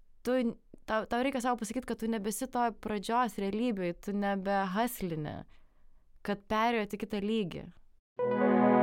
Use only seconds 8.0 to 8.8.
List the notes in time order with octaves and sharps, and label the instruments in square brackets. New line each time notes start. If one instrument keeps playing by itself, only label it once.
[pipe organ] B2 G#3 B3 [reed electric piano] B4
[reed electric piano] B4
C#5
D#5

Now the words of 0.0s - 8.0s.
tu, tau, tau reikia savo pasakyti, kad tu nebesi to pradžios realybėje, tu nebehaslinė, kad perėjote kitą lygį?